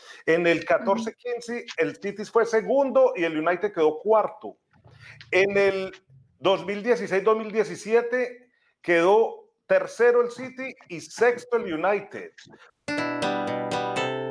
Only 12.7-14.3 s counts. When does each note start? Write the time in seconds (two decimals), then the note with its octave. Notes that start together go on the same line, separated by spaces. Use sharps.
12.88 D4
12.97 B2 E4
13.22 G3 B3
13.47 B2
13.71 G3 B3
13.96 C3 A4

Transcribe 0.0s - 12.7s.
En el 14-15 el City fue segundo y el United quedó cuarto. En el 2016-2017 quedó tercero el City y sexto el United.